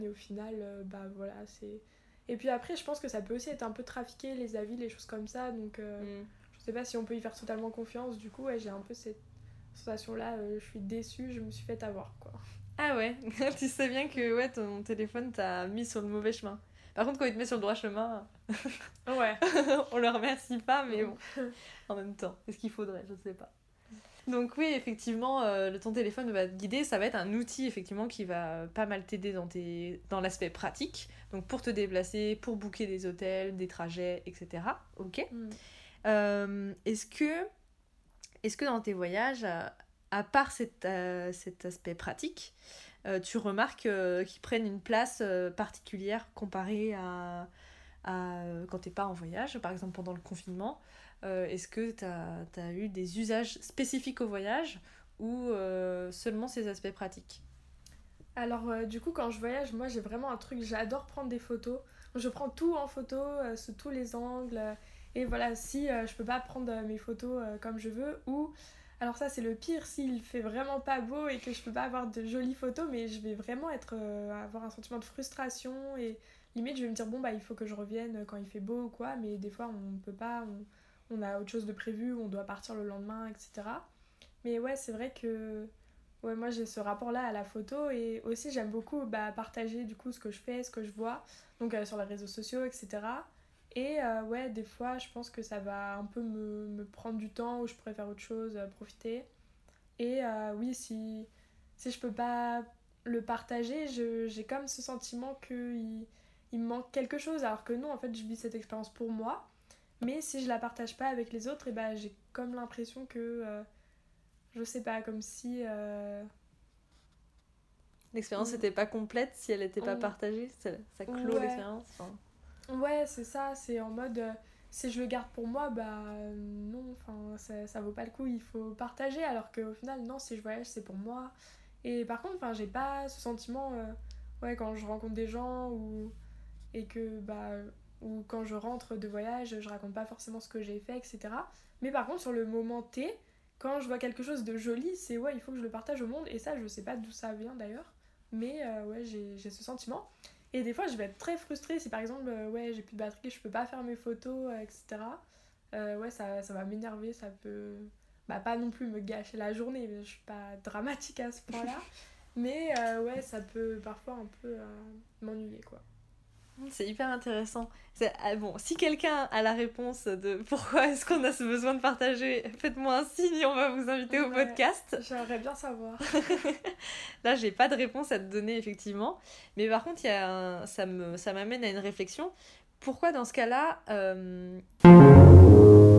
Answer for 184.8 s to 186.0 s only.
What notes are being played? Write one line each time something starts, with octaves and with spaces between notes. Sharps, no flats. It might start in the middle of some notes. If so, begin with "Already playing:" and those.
F3
C#3
F#2
F2
F#2
G#2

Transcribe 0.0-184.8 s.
Et au final, bah voilà, c'est. Et puis après, je pense que ça peut aussi être un peu trafiqué, les avis, les choses comme ça. Donc, Mm. je sais pas si on peut y faire totalement confiance. Du coup, ouais, j'ai un peu cette sensation-là. euh, je suis déçue, je me suis fait avoir, quoi. Ah ouais, tu sais bien que ouais, ton téléphone t'a mis sur le mauvais chemin. Par contre, quand il te met sur le droit chemin, Ouais. on le remercie pas, mais bon, en même temps, est-ce qu'il faudrait? Je sais pas. Donc oui, effectivement, euh, le ton téléphone va te guider, ça va être un outil effectivement qui va pas mal t'aider dans, tes... dans l'aspect pratique, donc pour te déplacer, pour booker des hôtels, des trajets, etc. Ok. Mm. Euh, est-ce que, est-ce que dans tes voyages, à, part cet, euh, aspect pratique, euh, tu remarques euh, qu'ils prennent une place particulière comparée à, à quand t'es pas en voyage, par exemple pendant le confinement Est-ce que tu as, eu des usages spécifiques au voyage ou seulement ces aspects pratiques? Alors, du coup, quand je voyage, moi j'ai vraiment un truc, j'adore prendre des photos. Je prends tout en photo, sous tous les angles. et voilà, si je peux pas prendre mes photos comme je veux, ou. Alors, ça, c'est le pire s'il fait vraiment pas beau et que je peux pas avoir de jolies photos, mais je vais vraiment être, euh, avoir un sentiment de frustration et limite, je vais me dire, bon, bah, il faut que je revienne quand il fait beau ou quoi, mais des fois, on peut pas, on, a autre chose de prévu, on doit partir le lendemain, etc. Mais ouais, c'est vrai que. Ouais, moi j'ai ce rapport-là à la photo et aussi j'aime beaucoup bah, partager du coup ce que je fais, ce que je vois, donc euh, sur les réseaux sociaux, etc. Et euh, ouais, des fois je pense que ça va un peu me, me prendre du temps ou je pourrais faire autre chose, euh, profiter. Et euh, oui, si, si je peux pas le partager, j'ai comme ce sentiment qu'il il me manque quelque chose, alors que non, en fait je vis cette expérience pour moi. Mais si je la partage pas avec les autres, et bah, j'ai comme l'impression que. euh, je sais pas, comme si. euh, L'expérience Mm. n'était pas complète si elle n'était pas Mm. partagée, ça, ça clôt Ouais. l'expérience. enfin. Ouais, c'est ça, c'est en mode. euh, si je le garde pour moi, bah euh, non, enfin, ça, ça vaut pas le coup, il faut partager, alors qu'au final, non, si je voyage, c'est pour moi. Et par contre, enfin, j'ai pas ce sentiment, euh, ouais, quand je rencontre des gens ou. et que, bah. ou quand je rentre de voyage, je raconte pas forcément ce que j'ai fait, etc. Mais par contre, sur le moment T, quand je vois quelque chose de joli, c'est ouais, il faut que je le partage au monde. Et ça, je sais pas d'où ça vient d'ailleurs. Mais ouais, j'ai ce sentiment. Et des fois, je vais être très frustrée si par exemple, euh, ouais, j'ai plus de batterie, je peux pas faire mes photos, euh, etc. Euh, ouais, ça, ça va m'énerver, ça peut. Bah, pas non plus me gâcher la journée, mais je suis pas dramatique à ce point-là. mais ouais, ça peut parfois un peu m'ennuyer, quoi. C'est hyper intéressant. C'est- ah, bon, si quelqu'un a la réponse de pourquoi est-ce qu'on a ce besoin de partager, faites-moi un signe et on va vous inviter au podcast. J'aimerais bien savoir. Là, j'ai pas de réponse à te donner, effectivement. Mais par contre, y a un- ça me, ça m'amène à une réflexion. Pourquoi, dans ce cas-là, euh,